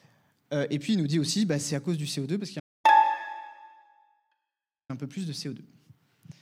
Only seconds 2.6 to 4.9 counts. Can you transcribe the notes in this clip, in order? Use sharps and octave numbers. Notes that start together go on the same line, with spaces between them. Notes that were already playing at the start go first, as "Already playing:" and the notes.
G#5 A5